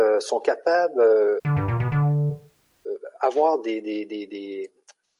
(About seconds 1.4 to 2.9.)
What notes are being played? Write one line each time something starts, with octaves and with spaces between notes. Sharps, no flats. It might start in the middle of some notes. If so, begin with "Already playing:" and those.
D3
G2
A#2
B2
D3